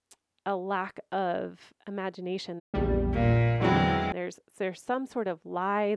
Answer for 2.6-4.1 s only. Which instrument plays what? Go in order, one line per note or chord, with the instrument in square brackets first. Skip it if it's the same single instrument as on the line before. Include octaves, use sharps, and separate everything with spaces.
[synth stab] A#1 E2 G3
[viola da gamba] A#2
[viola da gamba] E2 G#3 C4 [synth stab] D3 F#3 E4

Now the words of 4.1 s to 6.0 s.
There's there's some sort of lie.